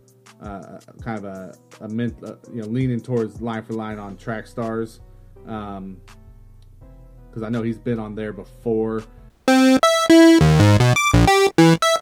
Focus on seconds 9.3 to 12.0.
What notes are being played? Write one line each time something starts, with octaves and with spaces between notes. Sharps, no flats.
C4
E5
E4
D#2
G#2
B2
D6
A#1
G4
E3
E5